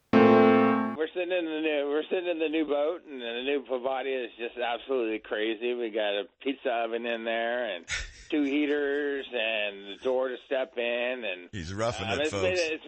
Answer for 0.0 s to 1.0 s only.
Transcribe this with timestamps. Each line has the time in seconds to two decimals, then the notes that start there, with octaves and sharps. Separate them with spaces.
0.13 A#2 A3 C4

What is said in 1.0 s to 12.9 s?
we're sitting in the new we're sitting in the new boat, and the new Pavadia is just absolutely crazy. We got a pizza oven in there, and two heaters, and the door to step in, and He's roughing um, it, it's folks. made a, it's